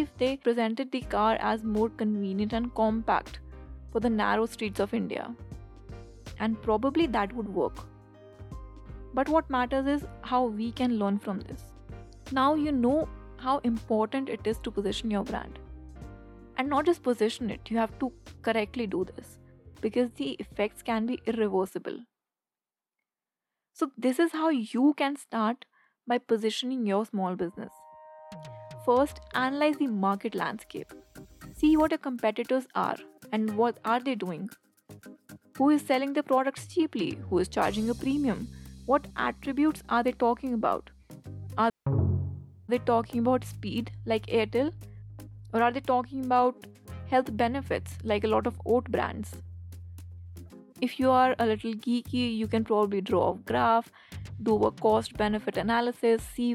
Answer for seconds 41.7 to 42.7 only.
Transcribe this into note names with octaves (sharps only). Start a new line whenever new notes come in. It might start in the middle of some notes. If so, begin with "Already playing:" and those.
C#3
A2
F#2